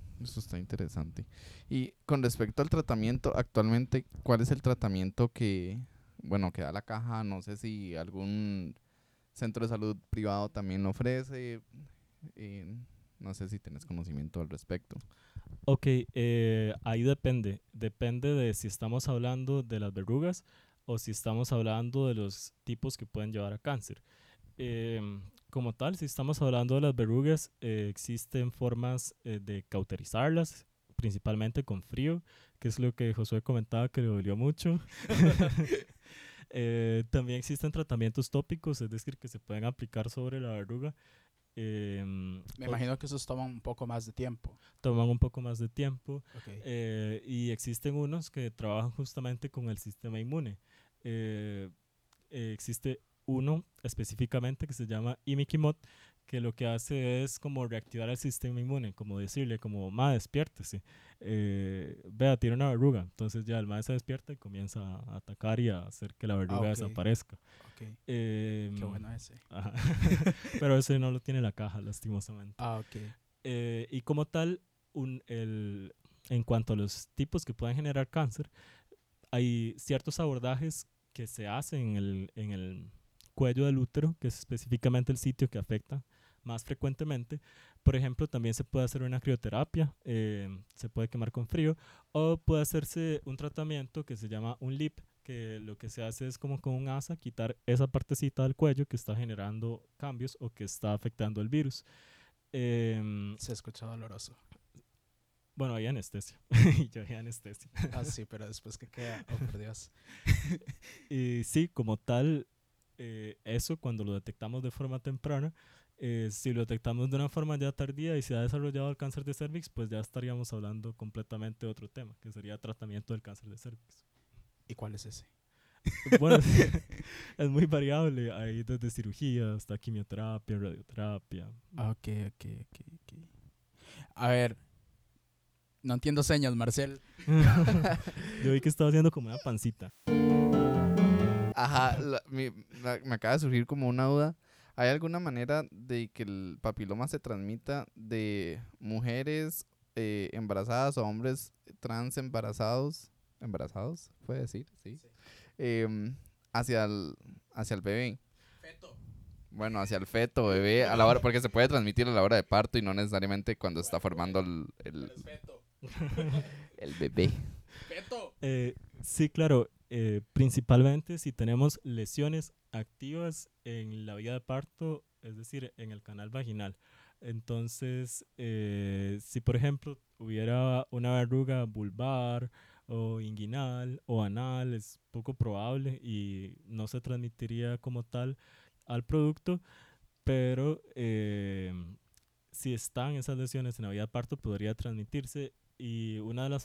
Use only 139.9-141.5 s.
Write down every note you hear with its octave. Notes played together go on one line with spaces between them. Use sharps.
D3 A#3
D2
C3 A3
F2
F#3 G#3
A2